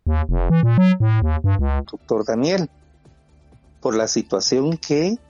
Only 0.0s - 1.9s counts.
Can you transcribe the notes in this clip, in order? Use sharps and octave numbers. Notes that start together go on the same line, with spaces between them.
D#2
F1
E3
A#2
F#3
A2
D#2
G2
C#2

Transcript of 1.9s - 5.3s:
doctor Daniel por la situación que